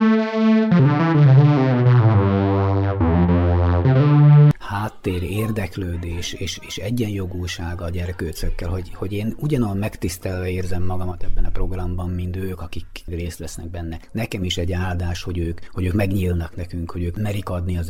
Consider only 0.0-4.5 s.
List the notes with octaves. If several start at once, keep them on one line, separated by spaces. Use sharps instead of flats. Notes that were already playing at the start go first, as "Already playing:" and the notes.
Already playing: A3
F3
C3
D3
E3
D3
C3
D3
C3
B2
B2
A2
G2
E2
F2
F2
C3
C3
D3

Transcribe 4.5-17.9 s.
háttér, érdeklődés és, és egyenjogúság a gyerekőcökkel, hogy, hogy én ugyanolyan megtisztelve érzem magamat ebben a programban, mint ők, akik részt vesznek benne. Nekem is egy áldás, hogy ők, hogy ők megnyílnak nekünk, hogy ők merik adni az